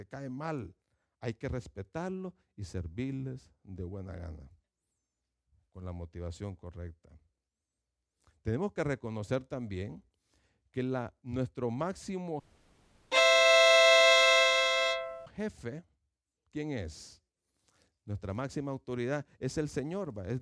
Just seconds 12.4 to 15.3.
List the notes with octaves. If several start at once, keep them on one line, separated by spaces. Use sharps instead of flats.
C5 E5